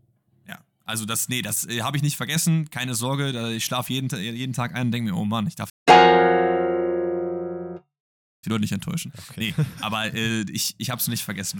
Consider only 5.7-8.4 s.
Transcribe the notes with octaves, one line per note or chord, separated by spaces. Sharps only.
F2 F3 F#3 A#4 F#5 G#5